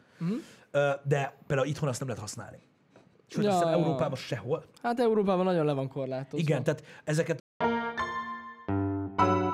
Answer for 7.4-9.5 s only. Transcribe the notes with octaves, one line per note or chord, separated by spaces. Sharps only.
A#3 A#4
C6 A6
G2
G2 F#3 F#5 B5 E6